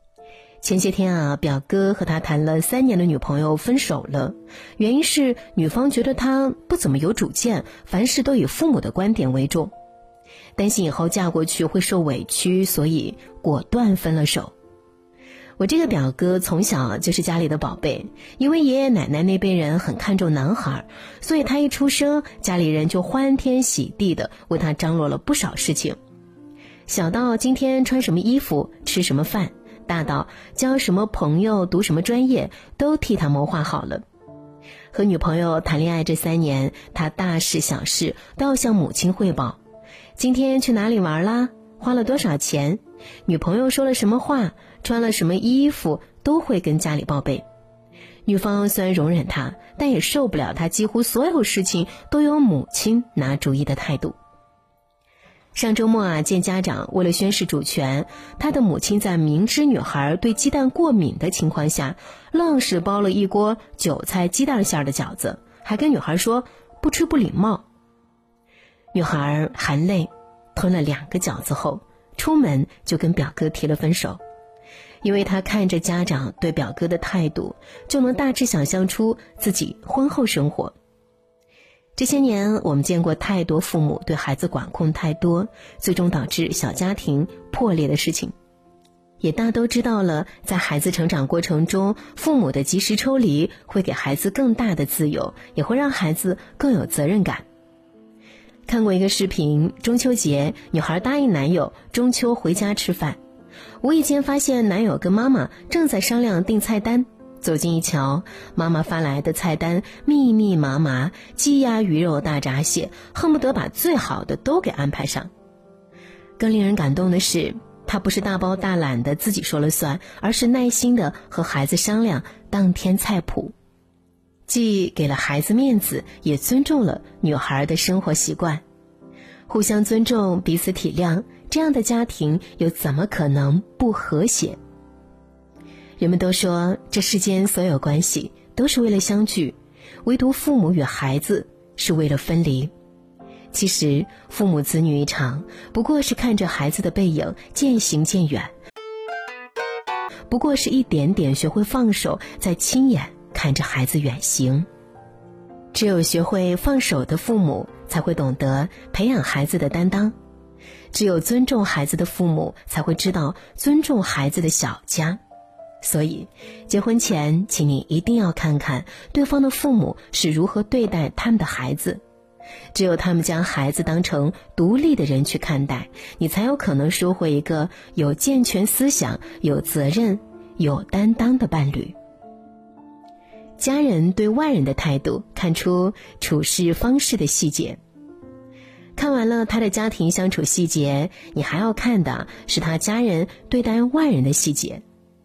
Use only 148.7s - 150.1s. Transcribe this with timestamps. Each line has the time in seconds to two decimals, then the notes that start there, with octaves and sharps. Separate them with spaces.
148.76 A4
149.08 F5 G5
149.28 B3
149.56 A#4 C5 D#5 F#5
149.87 F#4 G4 B4 A5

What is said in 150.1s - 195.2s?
不过是一点点学会放手，再亲眼看着孩子远行。只有学会放手的父母，才会懂得培养孩子的担当。只有尊重孩子的父母，才会知道尊重孩子的小家。所以，结婚前，请你一定要看看对方的父母是如何对待他们的孩子。只有他们将孩子当成独立的人去看待，你才有可能收获一个有健全思想、有责任、有担当的伴侣。家人对外人的态度，看出处事方式的细节。看完了他的家庭相处细节，你还要看的是他家人对待外人的细节。